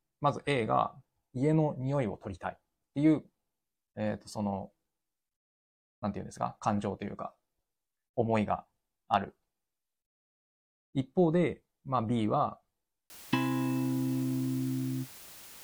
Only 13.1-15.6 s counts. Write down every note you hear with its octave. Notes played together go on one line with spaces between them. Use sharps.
C3 C4 E4 G#5 B5 C6